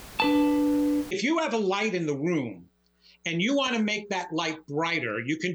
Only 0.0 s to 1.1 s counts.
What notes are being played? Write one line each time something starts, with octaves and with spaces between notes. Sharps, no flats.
D4 B4 A5